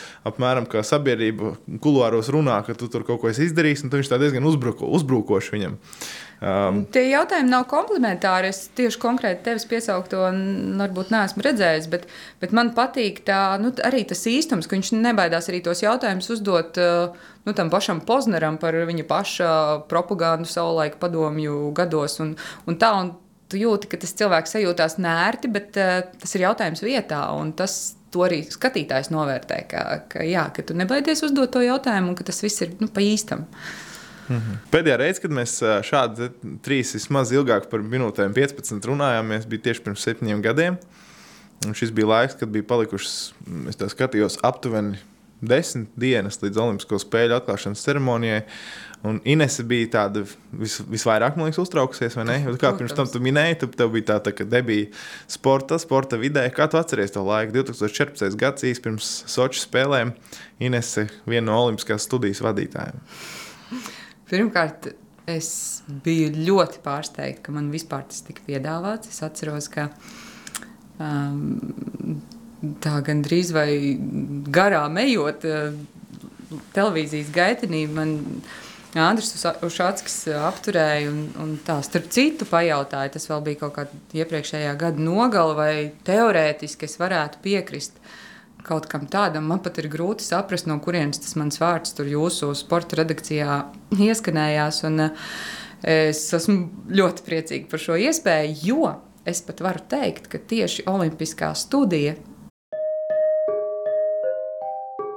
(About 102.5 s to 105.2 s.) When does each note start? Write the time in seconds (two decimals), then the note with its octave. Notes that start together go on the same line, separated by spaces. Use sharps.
102.73 D#5
103.10 D#5
103.48 G#4
103.86 D#5
104.23 C5
104.61 G5
104.99 G#4